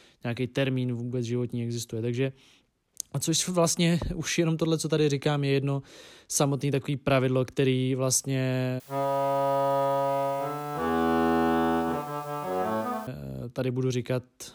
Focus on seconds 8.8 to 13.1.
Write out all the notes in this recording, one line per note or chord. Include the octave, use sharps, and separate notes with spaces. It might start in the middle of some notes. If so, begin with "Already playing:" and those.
C#3
D3
E2 E3
D3
D3
D3
F#2 F#3
A2 A3
B3
A3